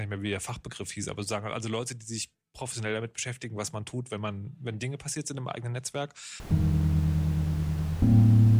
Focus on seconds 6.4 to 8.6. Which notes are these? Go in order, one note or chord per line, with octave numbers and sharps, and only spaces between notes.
E2 G2 D#3
A2 G3 A#3 C4